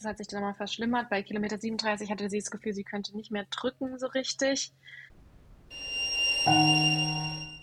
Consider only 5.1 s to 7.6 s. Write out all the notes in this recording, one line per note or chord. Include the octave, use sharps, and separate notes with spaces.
F7
D#3 F#5